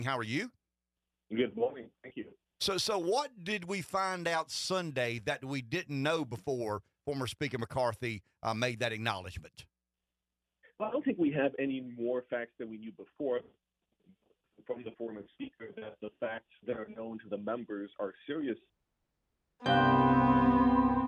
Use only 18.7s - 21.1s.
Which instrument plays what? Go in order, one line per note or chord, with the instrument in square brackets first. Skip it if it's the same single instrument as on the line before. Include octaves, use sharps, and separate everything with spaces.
[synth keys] C2 G2 G6 [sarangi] B3 [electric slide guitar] C4 [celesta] D5 F5 F#6